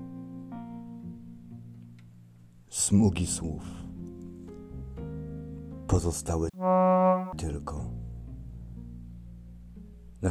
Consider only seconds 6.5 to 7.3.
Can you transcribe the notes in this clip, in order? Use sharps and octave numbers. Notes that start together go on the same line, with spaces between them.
F#3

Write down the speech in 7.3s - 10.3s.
tylko. Na